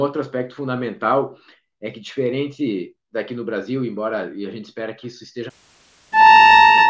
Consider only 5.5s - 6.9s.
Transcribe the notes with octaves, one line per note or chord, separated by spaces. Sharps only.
A5 A#5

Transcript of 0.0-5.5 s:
outro aspecto fundamental é que, diferente daqui no Brasil, embora e a gente espera que isso esteja